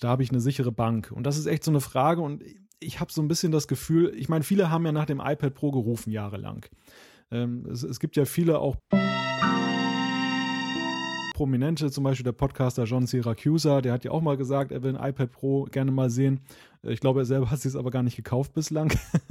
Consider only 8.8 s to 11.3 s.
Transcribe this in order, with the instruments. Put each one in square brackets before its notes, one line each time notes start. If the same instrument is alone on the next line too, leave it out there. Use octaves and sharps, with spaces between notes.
[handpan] C3 [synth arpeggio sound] G3 [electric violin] E5 [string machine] A#5
[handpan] F3 G3 A#3 [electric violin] C4 [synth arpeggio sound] D6 E6 F#6
[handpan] E4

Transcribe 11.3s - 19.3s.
Prominente, zum Beispiel der Podcaster John Syracuse, der hat ja auch mal gesagt, er will ein iPad Pro gerne mal sehen. Äh, ich glaube, er selber hat es aber gar nicht gekauft bislang.